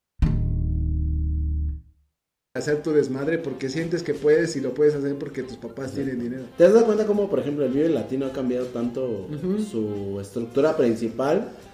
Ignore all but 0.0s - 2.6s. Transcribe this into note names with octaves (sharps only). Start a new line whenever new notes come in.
D1 D#3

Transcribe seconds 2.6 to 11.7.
hacer tu desmadre porque sientes que puedes y lo puedes hacer porque tus papás tienen dinero. ¿Te has dado cuenta cómo, por ejemplo, el Vive Latino ha cambiado tanto su estructura principal